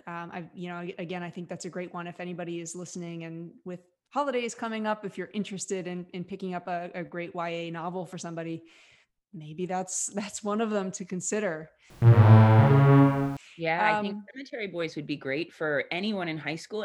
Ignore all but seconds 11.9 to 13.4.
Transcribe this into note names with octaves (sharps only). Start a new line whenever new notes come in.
A#2
G#2
A2
C#3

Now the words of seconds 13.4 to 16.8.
Yeah, um, I think um, Cemetery Boys would be great for anyone in high school